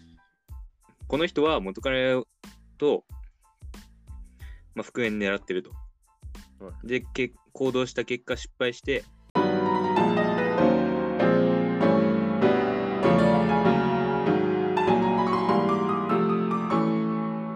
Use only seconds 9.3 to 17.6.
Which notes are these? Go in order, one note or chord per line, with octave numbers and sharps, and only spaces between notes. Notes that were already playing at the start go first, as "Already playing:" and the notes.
G2 D#3 F#3 B3 D4 B5
A#5
B5
A#5
C2 A#2 F3 G#3 A5
D#5
B4
D#2 D#3 F#3 A#3 C#4 C5
A#2 F3 G#3 C4
G2 E3 A3 C#4 C#5
C2 B2 G3 B3 D4
E2 C#3 F3 A3 C#5
D5
F5
G#5
D2 C#3 F#3 A#3
G#2 D#3 F#3
A5
C2 A#2 F#3 G#5
A#5
B5
C#6
C6
G#2 E3 G3 A#3 C6
D6
D#6
C3 F3 A3 E6
D#6
D6
E3 A3 C#4 C#6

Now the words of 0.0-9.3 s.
この人は元彼と、まあ、復縁狙ってると。はでけ、行動した結果失敗して、